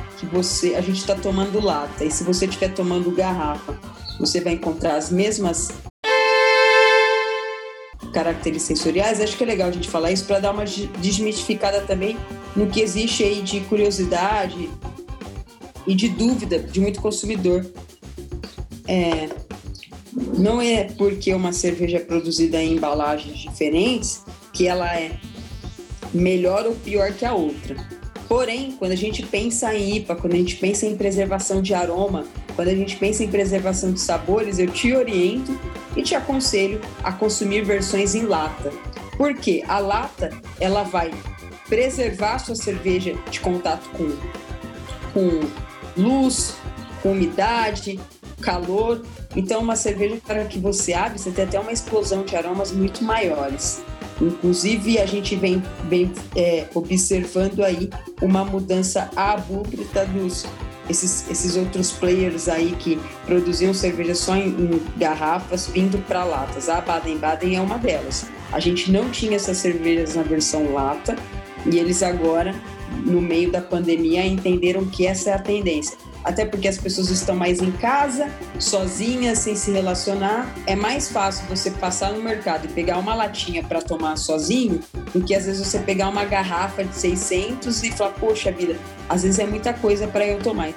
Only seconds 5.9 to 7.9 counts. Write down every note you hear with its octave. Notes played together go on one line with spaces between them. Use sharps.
A4 C5